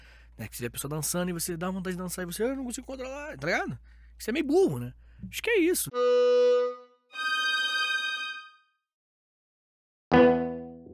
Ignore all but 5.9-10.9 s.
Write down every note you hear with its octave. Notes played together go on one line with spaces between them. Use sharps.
B3
D#6 G6
E2 B3